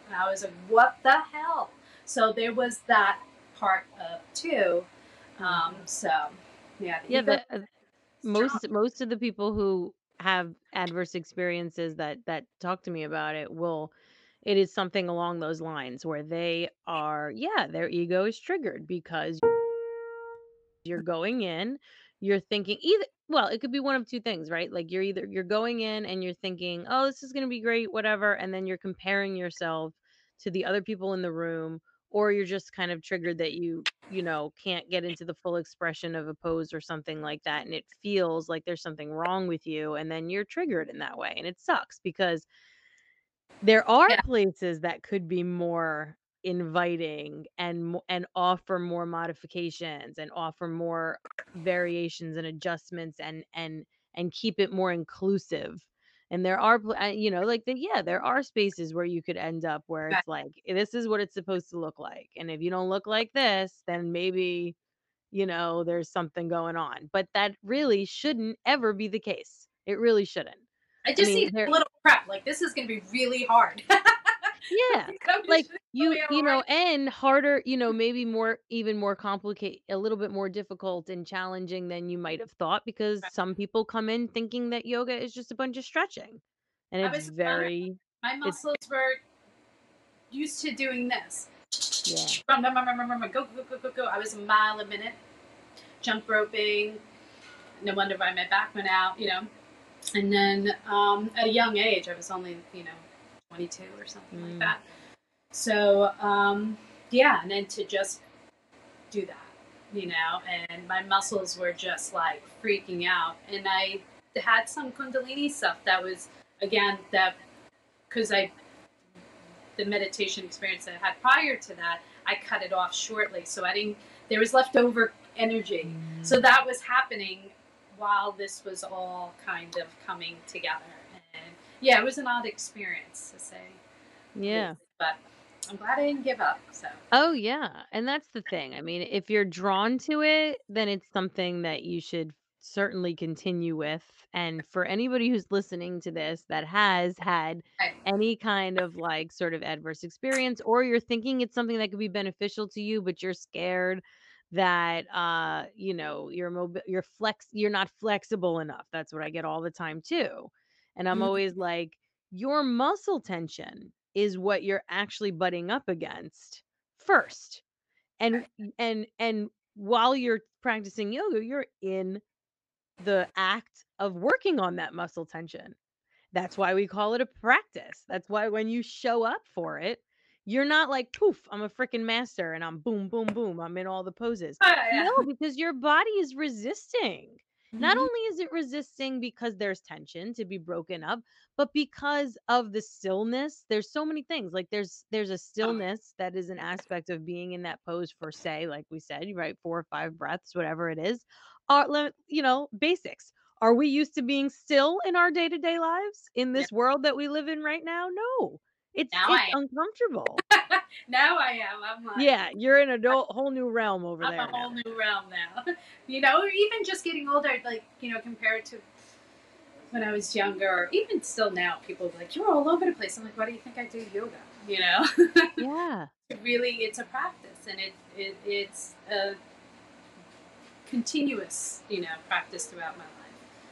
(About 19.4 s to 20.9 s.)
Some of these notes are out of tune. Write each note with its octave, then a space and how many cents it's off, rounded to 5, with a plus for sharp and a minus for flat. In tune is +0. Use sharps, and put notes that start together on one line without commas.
A#4 -10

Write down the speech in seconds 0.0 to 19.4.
And i was like what the hell? So there was that part of too um so yeah yeah the, uh, most most of the people who have adverse experiences that that talk to me about it will it is something along those lines where they are yeah their ego is triggered because